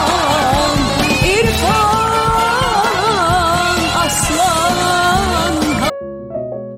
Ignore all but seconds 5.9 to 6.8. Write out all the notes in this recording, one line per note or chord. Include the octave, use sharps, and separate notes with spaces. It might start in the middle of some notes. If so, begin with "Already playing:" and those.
Already playing: C#5
C#2
B2
E5
B2 D#5
G#3 C#5